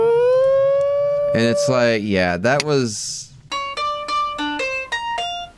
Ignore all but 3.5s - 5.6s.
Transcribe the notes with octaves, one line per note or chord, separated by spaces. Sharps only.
C#5
D5
D5
D4
C5
A#5
F5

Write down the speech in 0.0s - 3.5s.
And it's like, yeah, that was.